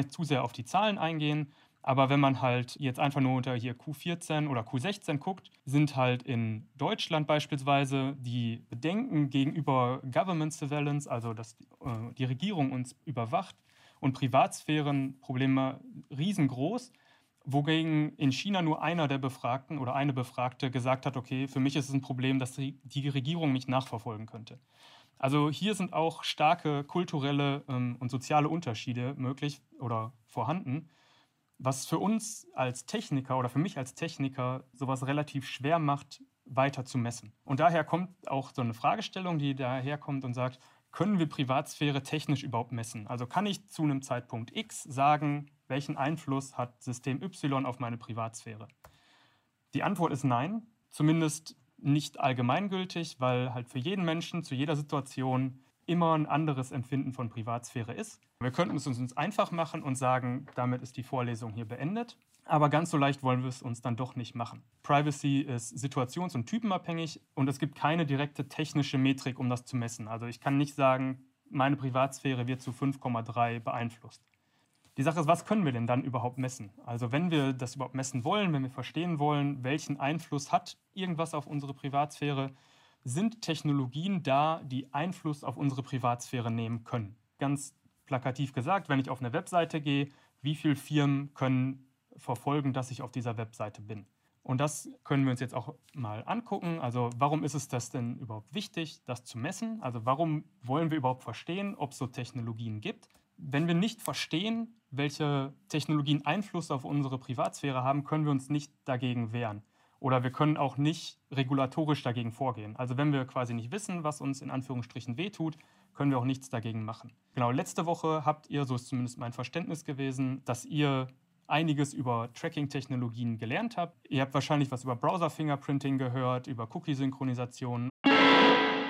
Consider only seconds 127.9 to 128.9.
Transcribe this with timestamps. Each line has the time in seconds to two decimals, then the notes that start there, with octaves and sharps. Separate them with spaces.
128.06 C#4
128.11 A4
128.16 C5
128.21 B4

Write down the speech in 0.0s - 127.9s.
nicht zu sehr auf die Zahlen eingehen, aber wenn man halt jetzt einfach nur unter hier Q14 oder Q16 guckt, sind halt in Deutschland beispielsweise die Bedenken gegenüber Government Surveillance, also dass äh, die Regierung uns überwacht, und Privatsphärenprobleme riesengroß. Wogegen in China nur einer der Befragten oder eine Befragte gesagt hat, okay, für mich ist es ein Problem, dass die Regierung mich nachverfolgen könnte. Also hier sind auch starke kulturelle ähm, und soziale Unterschiede möglich oder vorhanden, was für uns als Techniker oder für mich als Techniker sowas relativ schwer macht, weiter zu messen. Und daher kommt auch so eine Fragestellung, die daherkommt und sagt, können wir Privatsphäre technisch überhaupt messen? Also kann ich zu einem Zeitpunkt X sagen, welchen Einfluss hat System Y auf meine Privatsphäre? Die Antwort ist nein. Zumindest nicht allgemeingültig, weil halt für jeden Menschen zu jeder Situation immer ein anderes Empfinden von Privatsphäre ist. Wir könnten es uns einfach machen und sagen, damit ist die Vorlesung hier beendet. Aber ganz so leicht wollen wir es uns dann doch nicht machen. Privacy ist situations- und typenabhängig und es gibt keine direkte technische Metrik, um das zu messen. Also ich kann nicht sagen, meine Privatsphäre wird zu 5,3 beeinflusst. Die Sache ist, was können wir denn dann überhaupt messen? Also wenn wir das überhaupt messen wollen, wenn wir verstehen wollen, welchen Einfluss hat irgendwas auf unsere Privatsphäre, sind Technologien da, die Einfluss auf unsere Privatsphäre nehmen können. Ganz plakativ gesagt, wenn ich auf eine Webseite gehe, wie viele Firmen können verfolgen, dass ich auf dieser Webseite bin? Und das können wir uns jetzt auch mal angucken. Also warum ist es das denn überhaupt wichtig, das zu messen? Also warum wollen wir überhaupt verstehen, ob es so Technologien gibt? Wenn wir nicht verstehen, welche Technologien Einfluss auf unsere Privatsphäre haben, können wir uns nicht dagegen wehren. Oder wir können auch nicht regulatorisch dagegen vorgehen. Also wenn wir quasi nicht wissen, was uns in Anführungsstrichen wehtut, können wir auch nichts dagegen machen. Genau, letzte Woche habt ihr, so ist zumindest mein Verständnis gewesen, dass ihr einiges über Tracking-Technologien gelernt habt. Ihr habt wahrscheinlich was über Browser-Fingerprinting gehört, über Cookie-Synchronisationen